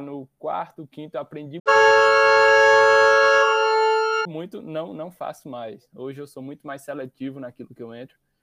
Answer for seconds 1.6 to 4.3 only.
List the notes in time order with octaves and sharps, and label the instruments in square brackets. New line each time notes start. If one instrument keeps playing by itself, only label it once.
[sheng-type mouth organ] A4 F6 [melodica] C#5